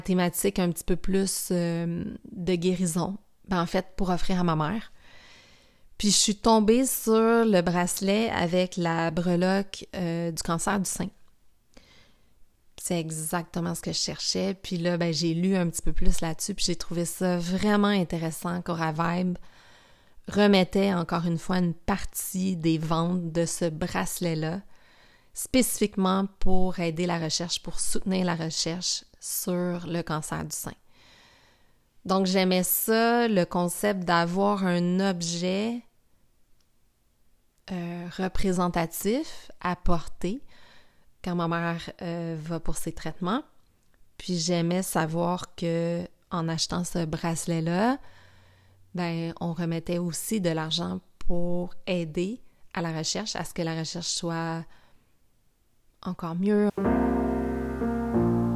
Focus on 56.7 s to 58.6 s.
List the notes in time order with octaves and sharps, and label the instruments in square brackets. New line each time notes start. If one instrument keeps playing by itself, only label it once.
[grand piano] G3
C2 C3 F3 A#3
A#3
A#1 A#2 F3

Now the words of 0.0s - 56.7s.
thématique un petit peu plus de guérison. Ben, en fait, pour offrir à ma mère. Puis je suis tombée sur le bracelet avec la breloque du cancer du sein. C'est exactement ce que je cherchais. Puis là, ben, j'ai lu un petit peu plus là-dessus, puis j'ai trouvé ça vraiment intéressant qu'Aura Vibe remettait encore une fois une partie des ventes de ce bracelet-là, spécifiquement pour aider la recherche, pour soutenir la recherche sur le cancer du sein. Donc j'aimais ça, le concept d'avoir un objet euh, représentatif à porter quand ma mère euh, va pour ses traitements. Puis j'aimais savoir que en achetant ce bracelet-là, ben, on remettait aussi de l'argent pour aider à la recherche, à ce que la recherche soit encore mieux,